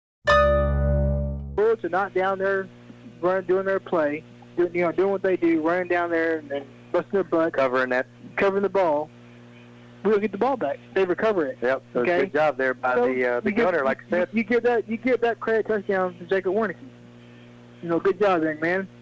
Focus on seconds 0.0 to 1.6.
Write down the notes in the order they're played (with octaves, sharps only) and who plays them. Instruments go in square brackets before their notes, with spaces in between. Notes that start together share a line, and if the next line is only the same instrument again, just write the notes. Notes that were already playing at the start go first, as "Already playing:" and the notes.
[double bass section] C#2 [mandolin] D5 D#6 F#6